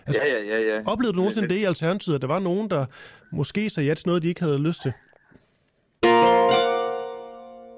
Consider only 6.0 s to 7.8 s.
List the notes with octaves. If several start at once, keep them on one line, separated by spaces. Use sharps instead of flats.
A#3 F4 A#4 F5
F3 C6
F5 F#5 D6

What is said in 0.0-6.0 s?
Altså, ja, ja, ja, ja. Oplevede du nogensinde det i Alternativet, at der var nogen, der måske sagde ja til noget, de ikke havde lyst til?